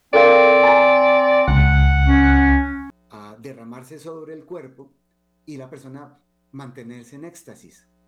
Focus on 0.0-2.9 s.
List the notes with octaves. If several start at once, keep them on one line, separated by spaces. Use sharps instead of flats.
C4 A4 A#4 D5 F5
G#5 A#5 A6
C#2 F#5
C#4